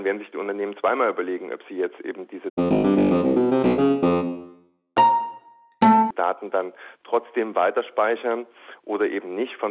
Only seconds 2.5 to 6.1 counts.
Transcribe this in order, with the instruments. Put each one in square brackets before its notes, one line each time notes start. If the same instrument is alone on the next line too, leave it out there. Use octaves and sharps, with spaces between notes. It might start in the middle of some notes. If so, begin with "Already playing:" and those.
[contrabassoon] F2
G#1
G2
G1
F2
C2
B2
C3
B1
C#3
F2
[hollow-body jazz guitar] A#5
A3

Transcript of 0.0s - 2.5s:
werden sich die Unternehmen zweimal überlegen, ob sie jetzt eben diese